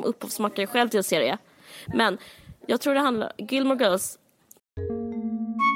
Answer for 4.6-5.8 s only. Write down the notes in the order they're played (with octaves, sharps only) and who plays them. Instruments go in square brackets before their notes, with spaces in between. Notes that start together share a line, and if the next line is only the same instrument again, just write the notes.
[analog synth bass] F#2 [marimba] G#4 A#4
[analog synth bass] A#3
[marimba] A3
[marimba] C#4 [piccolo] C#6